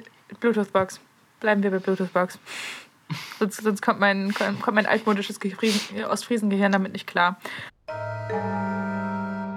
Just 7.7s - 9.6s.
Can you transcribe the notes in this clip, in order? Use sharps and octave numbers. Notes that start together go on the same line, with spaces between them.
A2 D#4 A#4 D#5 E5
G#2 G3 A4 G#5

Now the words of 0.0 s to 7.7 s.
Äh, Bluetooth-Box. Bleiben wir bei Bluetooth-Box. sonst, sonst kommt mein, kommt mein altmodisches Ostfriesengehirn damit nicht klar.